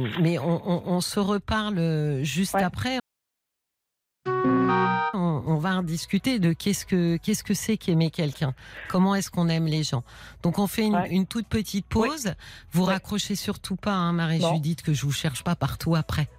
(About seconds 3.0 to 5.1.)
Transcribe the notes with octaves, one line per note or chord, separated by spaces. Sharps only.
C3 F#4
B2 F#3 C4
A#4 G5 D#6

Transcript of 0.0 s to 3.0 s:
mais on, on, on, se reparle juste après.